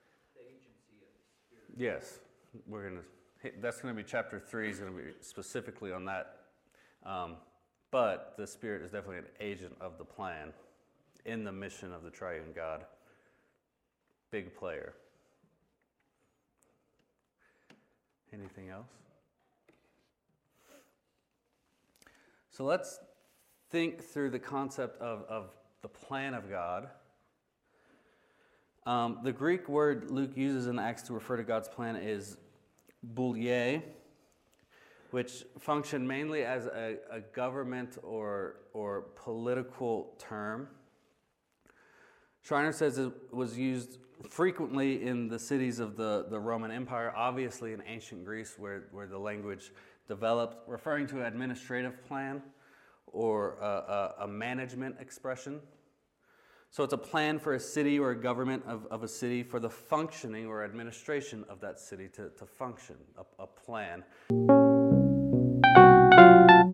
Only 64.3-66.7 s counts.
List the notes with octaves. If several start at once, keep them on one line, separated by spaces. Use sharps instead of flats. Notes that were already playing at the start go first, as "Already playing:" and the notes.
Already playing: A#2 A#3 G4
C#4
C2
B2
G5
C2 F#4 F#5
F#5
F#3 F4 F5
A5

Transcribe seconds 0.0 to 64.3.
the agency of the Spirit. yes. We're to. That's going to be chapter three. Is going to be specifically on that. Um, but the Spirit is definitely an agent of the plan in the mission of the Triune God. Big player. Anything else? So let's think through the concept of, of the plan of God. Um, the Greek word Luke uses in Acts to refer to God's plan is boule, which functioned mainly as a, a government or, or political term. Schreiner says it was used frequently in the cities of the, the Roman Empire, obviously in ancient Greece, where, where the language developed, referring to an administrative plan or a, a, a, management expression. So it's a plan for a city or a government of, of a city for the functioning or administration of that city to, to function, a, a plan